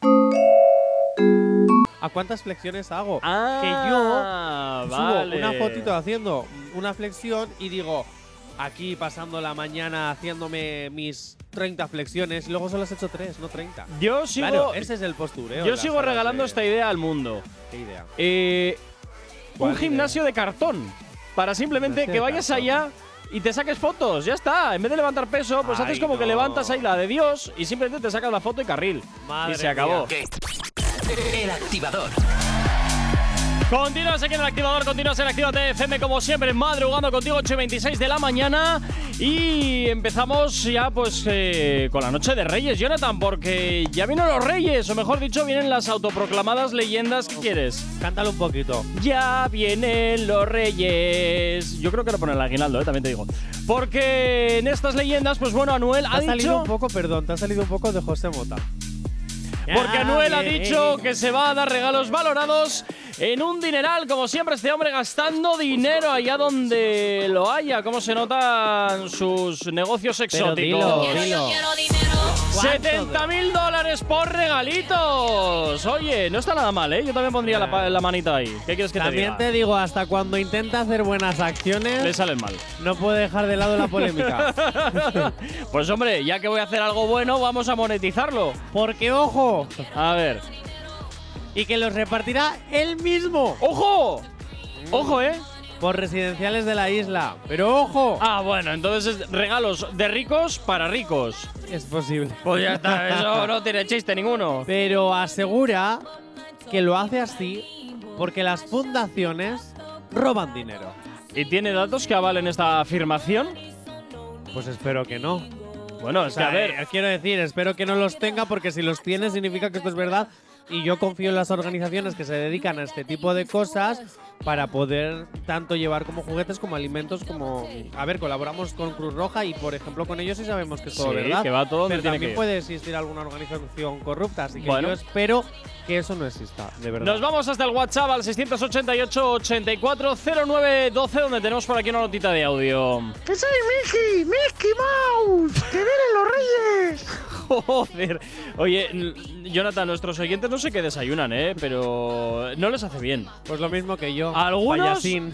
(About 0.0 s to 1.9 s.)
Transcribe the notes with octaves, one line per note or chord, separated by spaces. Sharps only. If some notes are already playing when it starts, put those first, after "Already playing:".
A3 C#4 C5 D#6
C#5 E5 F5
G3 B3 F4 G#4
A3 B3 C#6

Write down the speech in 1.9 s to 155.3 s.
a cuántas flexiones hago. Ah, que yo vale. subo una fotito haciendo una flexión y digo, aquí pasando la mañana haciéndome mis 30 flexiones y luego solo has hecho 3, no 30. Yo sigo, claro, ese es el postureo. en yo sigo regalando de- esta idea al mundo. ¿Qué idea? Eh, ¿Cuál un gimnasio de cartón. Para simplemente que vayas cartón. allá y te saques fotos. Ya está. En vez de levantar peso, pues Ay, haces como que levantas ahí la de Dios y simplemente te sacas la foto y carril. Madre y se acabó. mía. El activador. Continúas aquí en el activador, continúas en Actívate FM como siempre, madrugando contigo 8 y 26 de la mañana. Y empezamos ya pues eh, con la noche de Reyes, Jonathan, porque ya vienen los Reyes, o mejor dicho, vienen las autoproclamadas leyendas que quieres. Cántalo un poquito. Ya vienen los reyes. Yo creo que lo pone el aguinaldo, ¿eh? también te digo. Porque en estas leyendas, pues bueno, Anuel ha ha salido un poco, perdón, te ha salido un poco de José Mota. Porque Ya Anuel ha dicho que se va a dar regalos valorados en un dineral. Como siempre, este hombre gastando dinero allá donde lo haya. Cómo se notan sus negocios exóticos. dilo, Quiero, yo dilo. quiero dinero. ¿Cuánto 70 mil dólares por regalitos. Oye, no está nada mal, ¿eh? Yo también pondría la, manita ahí. ¿Qué quieres que te También diga? te digo, hasta cuando intenta hacer buenas Le acciones, salen mal. no puede dejar de lado la polémica. pues hombre, ya que voy a hacer algo bueno, vamos a monetizarlo. Porque, ojo, A ver. Y que los repartirá él mismo ¡Ojo! ¡Ojo, eh! por residenciales de la isla. Pero, ojo, Ah, bueno, entonces es regalos de ricos para ricos. es posible. Pues ya está, eso no tiene chiste ninguno. Pero asegura que lo hace así porque las fundaciones roban dinero. ¿Y tiene datos que avalen esta afirmación? Pues espero que no. Bueno, O es que a ver. eh, quiero decir, espero que no los tenga porque si los tiene significa que esto es verdad y yo confío en las organizaciones que se dedican a este tipo de cosas para poder tanto llevar como juguetes como alimentos como a ver colaboramos con Cruz Roja y por ejemplo con ellos sí sabemos que es todo Sí, verdad que va todo pero también que puede existir alguna organización corrupta así que Bueno. yo espero que eso no exista de verdad Nos vamos hasta el WhatsApp al 688-840912, donde tenemos por aquí una notita de audio. ¡Que soy Mickey! ¡Mickey Mouse! ¡Que vienen los reyes! Joder. Oye, Jonathan, nuestros oyentes no sé qué desayunan, ¿eh? Pero no les hace bien. pues lo mismo que yo Algunos, payasín.